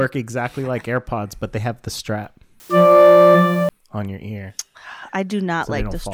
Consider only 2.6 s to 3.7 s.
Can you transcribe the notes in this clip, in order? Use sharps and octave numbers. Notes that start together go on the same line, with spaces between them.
F3 D5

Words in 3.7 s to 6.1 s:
on your ear. I do not So like the fall off.